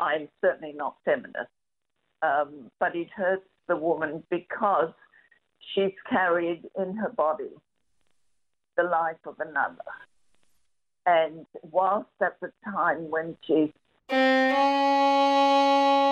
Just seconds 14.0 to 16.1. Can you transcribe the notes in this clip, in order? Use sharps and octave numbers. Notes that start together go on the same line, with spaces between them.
C4
C#4